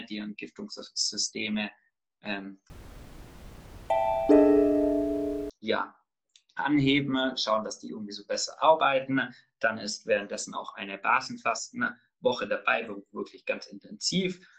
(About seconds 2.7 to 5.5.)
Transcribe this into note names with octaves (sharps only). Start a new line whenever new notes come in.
E5 G5 A5
D4 G#4 A4 D#5 E5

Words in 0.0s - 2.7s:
die Entgiftungssysteme ähm,